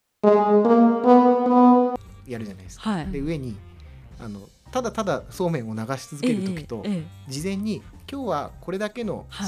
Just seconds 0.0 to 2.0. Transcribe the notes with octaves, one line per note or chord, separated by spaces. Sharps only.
G#3
A#3
B3
B3